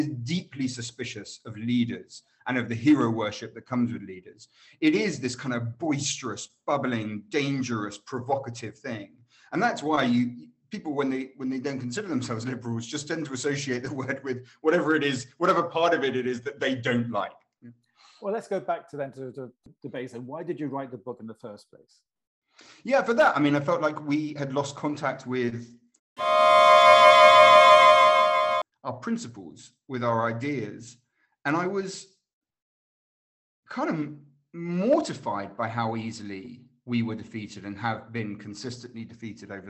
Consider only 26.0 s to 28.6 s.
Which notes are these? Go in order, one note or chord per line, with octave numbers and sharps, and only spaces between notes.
C#5 D#5 F5 C6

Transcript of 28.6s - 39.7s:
our principles, with our ideas. And I was kind of mortified by how easily we were defeated and have been consistently defeated over